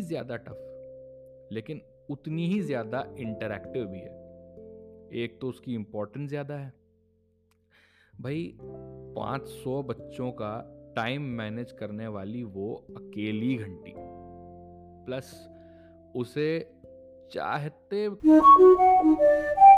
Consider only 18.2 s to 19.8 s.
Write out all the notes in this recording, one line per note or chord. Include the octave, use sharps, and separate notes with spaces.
D#4
C#6
F#4
F#5
D#4
D5
G5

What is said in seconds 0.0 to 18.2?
ज़्यादा टफ लेकिन उतनी ही ज़्यादा इंटरैक्टिव भी है। एक तो उसकी इम्पोर्टेंस ज़्यादा है। भाई 500 बच्चों का टाइम मैनेज करने वाली वो अकेली घंटी प्लस उसे चाहते